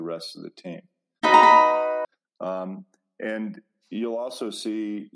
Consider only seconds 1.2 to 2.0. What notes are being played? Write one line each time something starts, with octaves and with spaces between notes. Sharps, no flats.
D#4 F#4 B4 D#5 B5
A#5
B5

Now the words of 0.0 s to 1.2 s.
rest of the team.